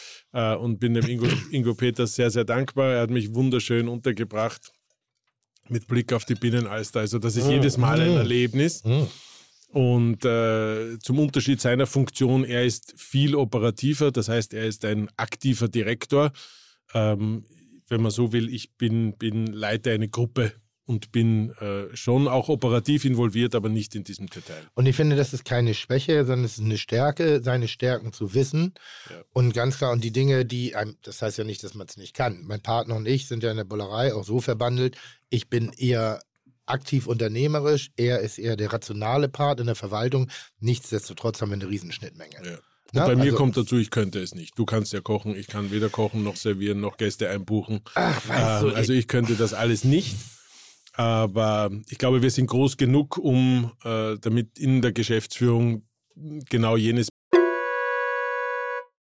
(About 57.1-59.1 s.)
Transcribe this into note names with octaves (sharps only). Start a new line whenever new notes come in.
F4 F#4 B4 C#5 E5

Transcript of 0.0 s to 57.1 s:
äh, und bin dem Ingo, Ingo Peters sehr, sehr dankbar. Er hat mich wunderschön untergebracht mit Blick auf die Binnenalster. Also das ist jedes Mal ein Erlebnis. Und äh, zum Unterschied seiner Funktion, er ist viel operativer, das heißt, er ist ein aktiver Direktor. Ähm, wenn man so will, ich bin, bin leite eine Gruppe und bin äh, schon auch operativ involviert, aber nicht in diesem Detail. Und ich finde, das ist keine Schwäche, sondern es ist eine Stärke, seine Stärken zu wissen. Ja. Und ganz klar, und die Dinge, die einem, das heißt ja nicht, dass man es nicht kann. Mein Partner und ich sind ja in der Bullerei auch so verbandelt. Ich bin eher aktiv unternehmerisch, er ist eher der rationale Part in der Verwaltung. Nichtsdestotrotz haben wir eine Riesenschnittmenge. Ja. Und Ja, bei mir also- kommt dazu, ich könnte es nicht. Du kannst ja kochen, ich kann weder kochen noch servieren noch Gäste einbuchen. Ach, weißt Ähm, du, also ich könnte das alles nicht. Aber ich glaube, wir sind groß genug, um äh, damit in der Geschäftsführung genau jenes